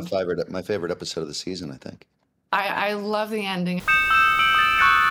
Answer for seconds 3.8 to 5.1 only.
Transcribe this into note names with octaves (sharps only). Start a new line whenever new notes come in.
D#6 G6 C#7 E7
E6 E7
E6 D7 F#7
D#6 A6
C#6 F#6 A6 C#7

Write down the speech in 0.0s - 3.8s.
it's my favorite my favorite episode of the season, I think. I, I love the ending.